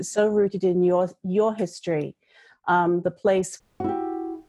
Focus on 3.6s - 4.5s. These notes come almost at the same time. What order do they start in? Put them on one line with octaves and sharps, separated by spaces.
F#4 E4 G4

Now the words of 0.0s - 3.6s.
it's so rooted in your your history um, the place